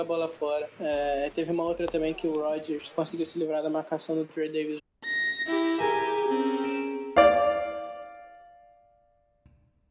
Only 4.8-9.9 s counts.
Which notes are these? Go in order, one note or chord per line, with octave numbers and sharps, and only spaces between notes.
A#6
E4 G4
G4 G#4 A#4 G#5
C4 C#4
D7 E7
D5 F5